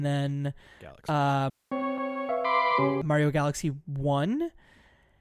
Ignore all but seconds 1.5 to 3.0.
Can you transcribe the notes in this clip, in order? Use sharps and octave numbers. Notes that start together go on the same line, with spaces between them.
C4 C#5
C#5
B4 E5 F5
B5 C6 D6
C#3 C#4 G4 C#5